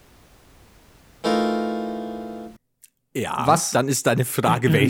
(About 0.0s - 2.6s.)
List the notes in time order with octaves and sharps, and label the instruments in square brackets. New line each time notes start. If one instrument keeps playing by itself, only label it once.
[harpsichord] E3 A3 D#4 F4 A#4